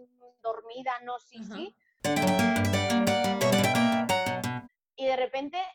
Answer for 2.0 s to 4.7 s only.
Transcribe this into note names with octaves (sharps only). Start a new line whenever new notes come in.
D3 D5 F#5
E5 G5
F#3
E5 G5
A#3
G2
E5
G3 D5 F#5
A#3
A#3 D5 F#5
G3
B2 C#5 E5
D5 F#5
B2
E5 G5
A#3 E5 G5
B2
F#3 F#5 A#5
B2
B2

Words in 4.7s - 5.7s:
y de repente